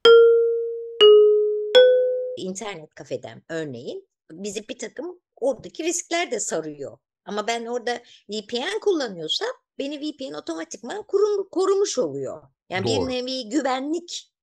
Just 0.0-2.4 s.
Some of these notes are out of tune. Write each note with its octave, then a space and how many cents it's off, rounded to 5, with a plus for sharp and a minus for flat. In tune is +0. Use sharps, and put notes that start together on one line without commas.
A#4 -10
G#4 +25
B4 +35